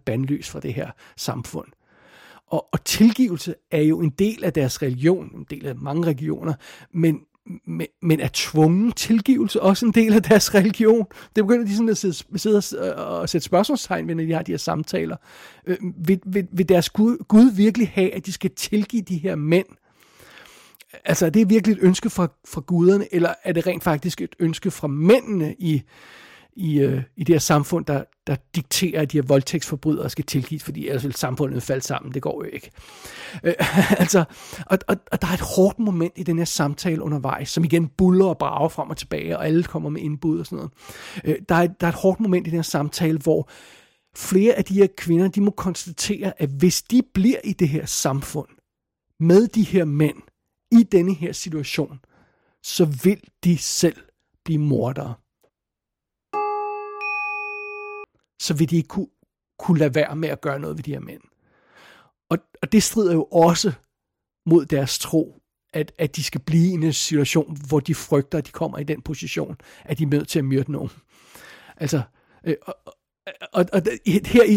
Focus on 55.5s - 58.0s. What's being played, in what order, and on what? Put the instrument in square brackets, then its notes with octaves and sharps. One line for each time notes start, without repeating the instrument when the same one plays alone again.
[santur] G#4 [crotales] D6
[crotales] D#7